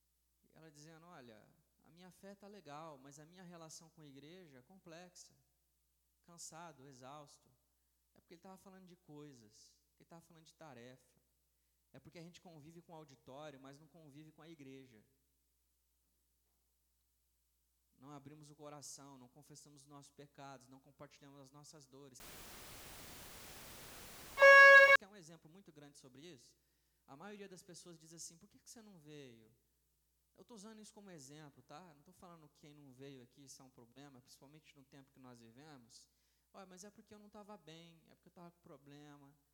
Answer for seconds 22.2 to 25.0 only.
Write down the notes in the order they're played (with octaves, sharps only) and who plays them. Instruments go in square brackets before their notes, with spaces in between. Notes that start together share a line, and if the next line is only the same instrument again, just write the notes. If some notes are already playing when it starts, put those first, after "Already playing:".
[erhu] C#5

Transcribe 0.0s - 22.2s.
ela dizendo: Olha, a minha fé está legal, mas a minha relação com a igreja é complexa, cansado, exausto. É porque ele estava falando de coisas, ele estava falando de tarefa. É porque a gente convive com o auditório, mas não convive com a igreja não abrimos o coração, não confessamos os nossos pecados, não compartilhamos as nossas dores.